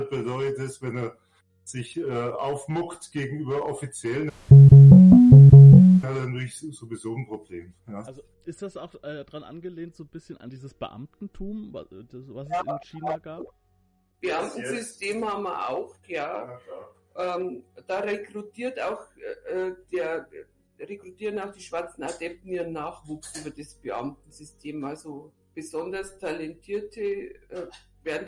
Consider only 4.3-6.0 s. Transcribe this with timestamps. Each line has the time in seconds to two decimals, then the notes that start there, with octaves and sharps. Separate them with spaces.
4.51 C#3
4.71 C#3
4.91 F#3
5.12 B3
5.32 C#3
5.52 C#3
5.72 F#3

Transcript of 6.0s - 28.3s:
hat er natürlich sowieso ein Problem. Ja. Also ist das auch äh, dran angelehnt, so ein bisschen an dieses Beamtentum, was, das, was ja, es in China gab? Beamtensystem haben wir auch, ja. ja ähm, da rekrutiert auch äh, äh, der rekrutieren auch die schwarzen Adepten ihren Nachwuchs über das Beamtensystem. Also besonders Talentierte äh, werden